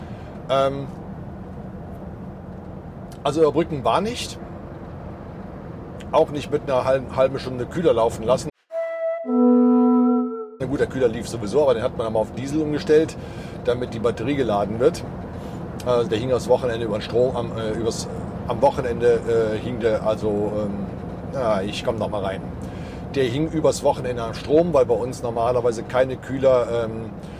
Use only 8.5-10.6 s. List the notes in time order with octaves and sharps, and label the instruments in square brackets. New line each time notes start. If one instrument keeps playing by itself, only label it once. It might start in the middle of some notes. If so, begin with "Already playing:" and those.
[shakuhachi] E5
[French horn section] B3 [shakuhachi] A4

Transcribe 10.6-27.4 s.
Na gut, der Kühler lief sowieso, aber den hat man einmal auf Diesel umgestellt, damit die Batterie geladen wird. Äh, der hing das Wochenende über den Strom, am, äh, übers, am Wochenende äh, hing der, also, ähm, ja, ich komme noch mal rein. Der hing übers Wochenende am Strom, weil bei uns normalerweise keine Kühler ähm,